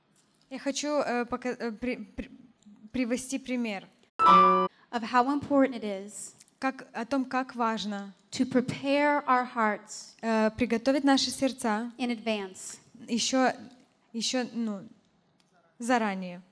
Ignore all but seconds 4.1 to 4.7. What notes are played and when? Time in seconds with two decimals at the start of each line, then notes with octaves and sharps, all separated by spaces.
4.19 E6
4.26 F#3 B5 D6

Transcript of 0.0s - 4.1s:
Я хочу э, пока- э, при- при- привести пример